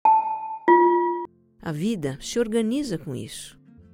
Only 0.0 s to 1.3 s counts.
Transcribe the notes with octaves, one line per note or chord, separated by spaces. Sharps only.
A5
F4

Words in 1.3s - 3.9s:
A vida se organiza com isso.